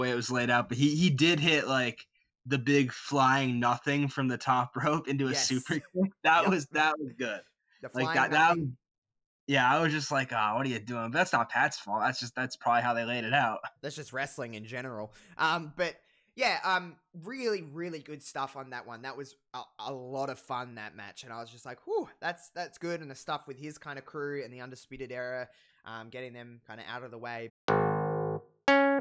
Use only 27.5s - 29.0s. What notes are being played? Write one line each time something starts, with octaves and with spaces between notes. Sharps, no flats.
G#1
C#4